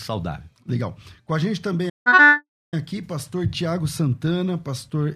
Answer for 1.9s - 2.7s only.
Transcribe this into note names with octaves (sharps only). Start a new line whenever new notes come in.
B3
F#4
D4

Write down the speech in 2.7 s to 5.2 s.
aqui, pastor Tiago Santana, pastor,